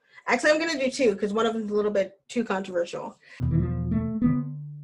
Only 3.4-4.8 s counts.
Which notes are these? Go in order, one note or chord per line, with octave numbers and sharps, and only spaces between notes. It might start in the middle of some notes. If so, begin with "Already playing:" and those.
Already playing: E2 B2
E3
F3
A3
D3 B3